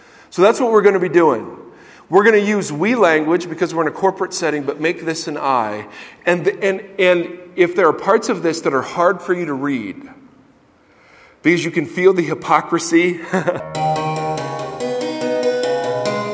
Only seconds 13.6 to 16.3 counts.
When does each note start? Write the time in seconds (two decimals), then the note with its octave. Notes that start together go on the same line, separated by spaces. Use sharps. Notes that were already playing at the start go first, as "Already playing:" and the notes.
Already playing: D#2
13.75 D#3
13.96 D#3
14.16 D#2
14.37 C#3
14.59 D#2
14.80 B3
15.01 D#4
15.21 B3
15.43 B4
15.63 C#3
15.84 B2
16.05 G#3